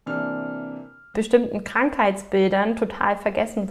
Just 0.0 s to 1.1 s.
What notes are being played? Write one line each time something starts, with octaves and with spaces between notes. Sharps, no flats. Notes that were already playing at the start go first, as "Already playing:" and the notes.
C3 E3 A#3 D4 F6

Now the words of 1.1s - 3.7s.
bestimmten Krankheitsbildern total vergessen